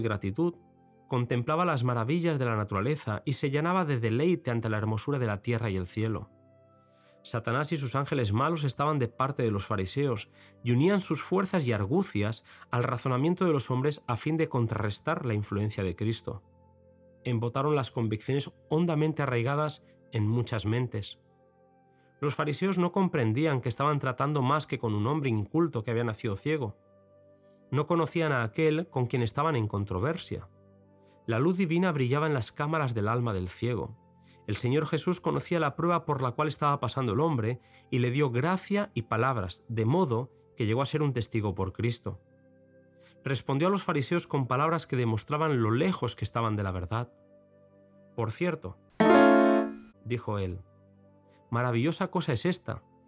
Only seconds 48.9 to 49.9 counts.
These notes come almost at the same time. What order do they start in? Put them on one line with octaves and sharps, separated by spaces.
A3 D#4 F4 C#4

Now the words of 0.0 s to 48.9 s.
gratitud, contemplaba las maravillas de la naturaleza y se llenaba de deleite ante la hermosura de la tierra y el cielo. Satanás y sus ángeles malos estaban de parte de los fariseos y unían sus fuerzas y argucias al razonamiento de los hombres a fin de contrarrestar la influencia de Cristo. Embotaron las convicciones hondamente arraigadas en muchas mentes. Los fariseos no comprendían que estaban tratando más que con un hombre inculto que había nacido ciego. No conocían a aquel con quien estaban en controversia. La luz divina brillaba en las cámaras del alma del ciego el Señor Jesús conocía la prueba por la cual estaba pasando el hombre y le dio gracia y palabras, de modo que llegó a ser un testigo por Cristo. Respondió a los fariseos con palabras que demostraban lo lejos que estaban de la verdad. Por cierto,